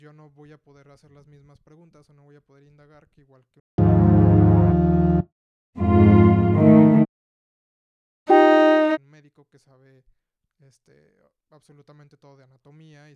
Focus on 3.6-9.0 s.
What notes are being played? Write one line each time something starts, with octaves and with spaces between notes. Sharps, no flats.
D#2 G#2 F3
F2 G#2 F4
D#3 A3
D#4 F4 G4 G5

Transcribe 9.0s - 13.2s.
un médico que sabe este absolutamente todo de anatomía y